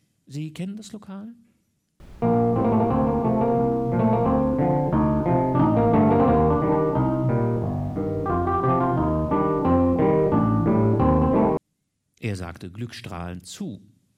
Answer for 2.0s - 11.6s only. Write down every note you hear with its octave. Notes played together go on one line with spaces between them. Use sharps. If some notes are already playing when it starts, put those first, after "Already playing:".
A#1 A#3
A2 G3 C4
A#3
A3
A#3
D2 C4
A#3
C3 F3 A3
A#3
C2
A#2 F3
A3
A#3
D2 C4
D3 F3
D2 D#4
C3 F3
D4
A1 D#4
A#3
G2 D3 A3
A#3
C4
D#2 A#3
D4
D#3 G3
D4
C2 D#4
A#2 G3
G1
G2 D#3
G4
F2 F4
G4
C3 F3 G4
F4
D#2 D#4
D#3 G3 D4
F2 C4
D#3 G3
A1 D4
A2 G3
D#2 C4
C4
D#3 G3 A3